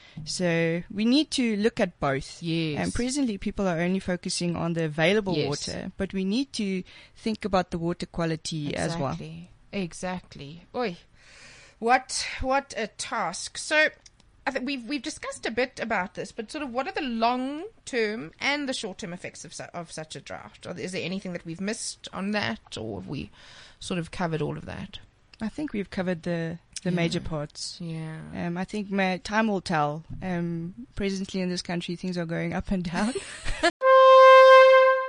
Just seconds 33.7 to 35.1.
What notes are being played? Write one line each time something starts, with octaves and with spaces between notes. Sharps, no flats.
C5